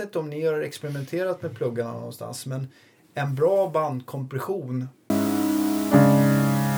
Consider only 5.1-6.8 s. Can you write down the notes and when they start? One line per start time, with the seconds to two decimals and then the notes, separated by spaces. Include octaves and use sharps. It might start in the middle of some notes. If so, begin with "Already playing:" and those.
Already playing: G#2 G#3 C#4 E4
5.91 C#3 G#3 D4